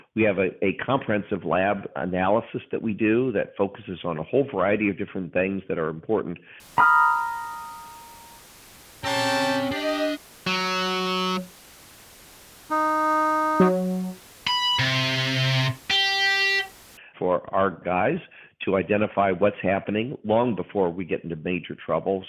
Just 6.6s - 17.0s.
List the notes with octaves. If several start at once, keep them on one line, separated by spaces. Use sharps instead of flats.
A#5 B5 D#6 F6
C4 C#4 G4 G5 A5 A#5
D4 G4 D#5
F#3
D#4
F#3
B5
C3
G4